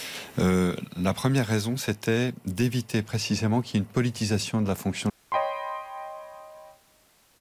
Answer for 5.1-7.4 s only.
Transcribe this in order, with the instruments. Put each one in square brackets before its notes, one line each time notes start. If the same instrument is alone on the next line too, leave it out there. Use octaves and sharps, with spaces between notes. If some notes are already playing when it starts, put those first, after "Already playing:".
[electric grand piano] C#5 D#5 G5 B5 C6